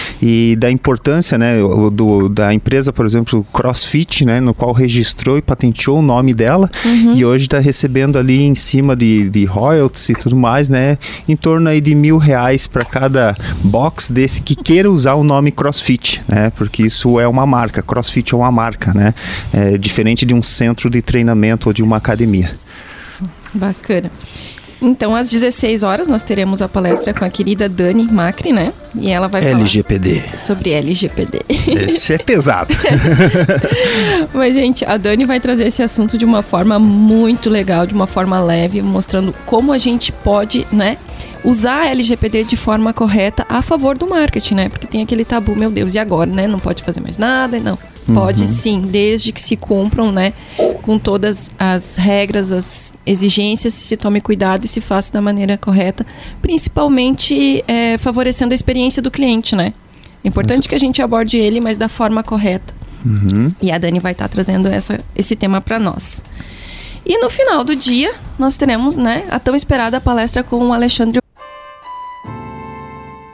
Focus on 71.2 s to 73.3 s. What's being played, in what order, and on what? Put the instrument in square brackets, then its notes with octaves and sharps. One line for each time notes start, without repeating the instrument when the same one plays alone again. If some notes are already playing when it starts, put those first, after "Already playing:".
[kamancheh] C5 D5
B5
[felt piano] G1 D2 C#3 [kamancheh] A4 C5